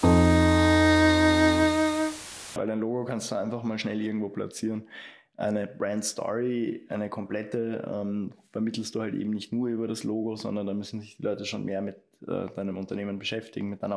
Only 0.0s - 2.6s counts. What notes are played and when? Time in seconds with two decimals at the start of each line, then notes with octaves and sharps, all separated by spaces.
0.03 F2 D#4